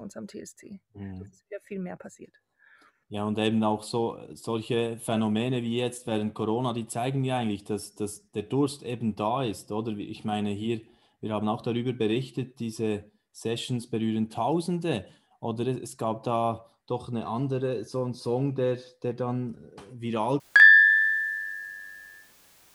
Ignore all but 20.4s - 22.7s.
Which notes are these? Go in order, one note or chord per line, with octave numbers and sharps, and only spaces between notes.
G#6 A6